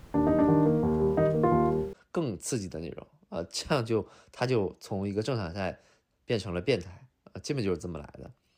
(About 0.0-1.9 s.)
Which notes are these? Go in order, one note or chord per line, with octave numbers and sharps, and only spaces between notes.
D#2 D4
G3 D#4
D4
D#3
A#3
D#2
G3
D#3 D#4
A#3
F4
D#2
G3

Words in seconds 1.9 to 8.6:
更刺激的内容啊，这样就他就从一个正常态变成了变态啊，基本就是这么来的。